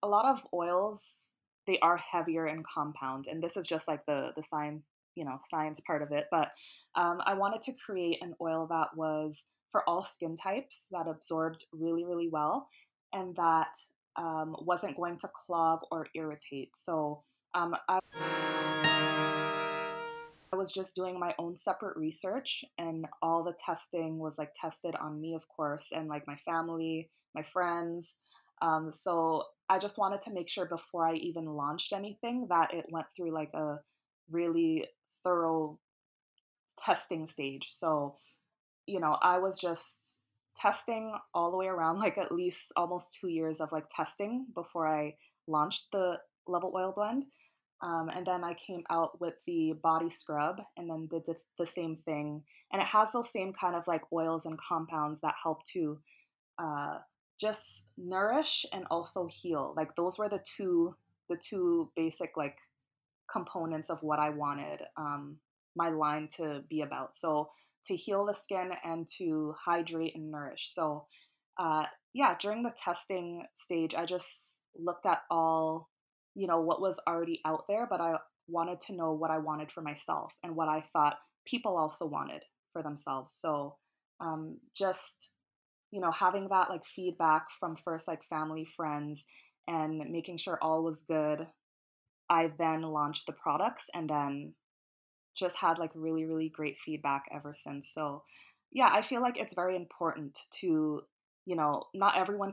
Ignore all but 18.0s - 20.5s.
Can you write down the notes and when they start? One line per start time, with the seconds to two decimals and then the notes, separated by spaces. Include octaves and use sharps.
18.16 D#3 E3 F#3 C4 A#4 G#6
18.84 G3 E5 A#5 D#6